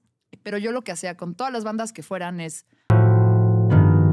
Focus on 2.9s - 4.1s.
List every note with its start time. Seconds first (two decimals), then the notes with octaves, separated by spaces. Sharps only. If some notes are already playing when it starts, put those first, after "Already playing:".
Already playing: A2 F3 A3 F#4
3.70 G2 D#3 G#3 B3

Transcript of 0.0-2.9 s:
Pero yo lo que hacía con todas las bandas que fueran es